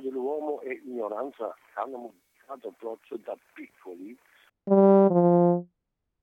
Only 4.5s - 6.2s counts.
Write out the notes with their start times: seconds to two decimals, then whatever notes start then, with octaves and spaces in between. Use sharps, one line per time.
4.68 G3
5.10 F3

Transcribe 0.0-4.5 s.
dell'uomo è ignoranza, hanno modificato proprio da piccoli,